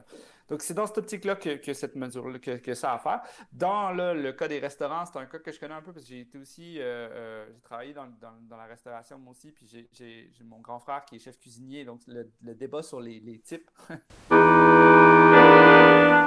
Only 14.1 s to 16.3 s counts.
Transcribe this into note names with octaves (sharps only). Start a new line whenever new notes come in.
E2 D#4 B4 D6
A#3 B3 D4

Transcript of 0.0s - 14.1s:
Donc, c'est dans cette optique-là que, cette mesure que, que, ça a à faire. Dans le cas des restaurants, c'est un cas que je connais un peu parce que j'ai été aussi, euh, euh, j'ai travaillé dans, dans, la restauration moi aussi, puis j'ai mon grand frère qui est chef cuisinier. Donc, le, débat sur les, les types,